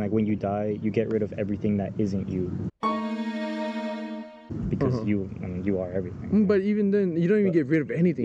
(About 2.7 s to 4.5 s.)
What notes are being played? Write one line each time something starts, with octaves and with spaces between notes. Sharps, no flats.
A3 A#3 D#4 C#6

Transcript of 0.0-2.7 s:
Like when you die, you get rid of everything that isn't you,